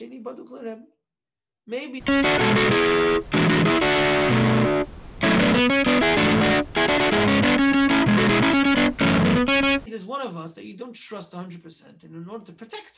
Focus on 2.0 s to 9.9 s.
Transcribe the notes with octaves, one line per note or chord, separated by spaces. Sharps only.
C#4
D4 F#4
B2 G#3 F#4 A4
F#4 A4
E4 G#4
A2 E3 G#3 D4 F#4
D4 F#4
E4 G#4
D4 F#4
B2 A3
A2 F#3 A3 C#4 E4
B3 D4
B3
C#4
B3 D4
E4 G#4
G#2 E3 A3 D4 F#4
D4 F#4
E4 G#4
D4 F#4
D4 F#4
G#2 G#3 E4 G#4
C#4
B3 D4
C#4
C#4
C#4 E4
B2 G#3
F#4 A4
E4 G#4
C#4 E4
C#4
C#4
B3 D4
F#2 E3 A3 C#4
B3
C#4
C#4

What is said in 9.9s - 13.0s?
there's one of us that you don't trust 100%, and in order to protect